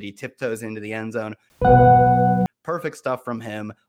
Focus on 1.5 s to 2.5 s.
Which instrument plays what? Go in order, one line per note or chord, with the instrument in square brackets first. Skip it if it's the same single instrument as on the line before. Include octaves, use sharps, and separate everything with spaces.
[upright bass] B2 F#3 [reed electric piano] B4 F#5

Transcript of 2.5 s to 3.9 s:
Perfect stuff from him.